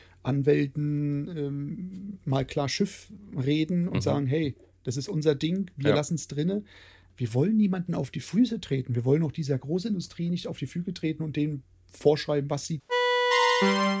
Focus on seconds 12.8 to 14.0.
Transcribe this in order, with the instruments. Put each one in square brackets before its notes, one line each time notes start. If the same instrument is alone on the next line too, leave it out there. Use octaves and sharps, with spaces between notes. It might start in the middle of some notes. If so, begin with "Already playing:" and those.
[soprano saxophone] B4
[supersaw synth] A#5 C6
G3 C6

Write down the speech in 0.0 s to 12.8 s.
Anwälten ähm, mal klar Schiff reden und sagen, hey, das ist unser Ding, wir Ja. lassen es drinne. Wir wollen niemanden auf die Füße treten. Wir wollen auch dieser Großindustrie nicht auf die Füße treten und denen vorschreiben, was sie